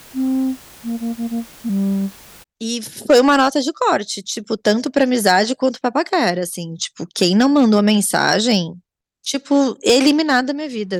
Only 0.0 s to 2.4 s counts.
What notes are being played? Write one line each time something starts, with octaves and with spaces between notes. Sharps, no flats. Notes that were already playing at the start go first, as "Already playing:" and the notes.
C4
A#3
A#3
A#3
A#3
A#3
G3